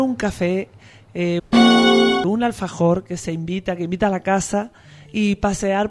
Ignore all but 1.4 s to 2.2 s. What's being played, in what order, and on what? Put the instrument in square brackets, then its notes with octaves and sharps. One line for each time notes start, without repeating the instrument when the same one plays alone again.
[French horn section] F2 C4 G4 [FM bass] A#3 [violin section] F#5 C#6